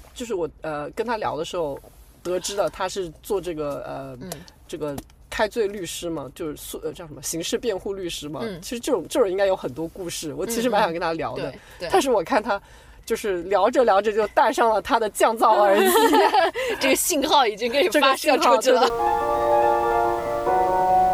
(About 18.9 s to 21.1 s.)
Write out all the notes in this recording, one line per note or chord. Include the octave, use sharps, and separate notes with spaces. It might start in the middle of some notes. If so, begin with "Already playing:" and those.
Already playing: A#3
F4 G#5
A5
D4
A#5
D4
G#5
A#3 A5
A#3
F5
F4
E5
D4
F#3 B4
F#3
F#3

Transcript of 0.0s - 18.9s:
就是我呃跟他聊的时候得知的他是做这个呃、嗯这个开罪律师嘛，就是诉呃叫什么刑事辩护律师嘛。嗯其实这种这种应该有很多故事，我其实蛮想跟他聊的，但是我看他。就是聊着聊着就带上了他的降噪耳机，这个信号已经给你这发射出去了。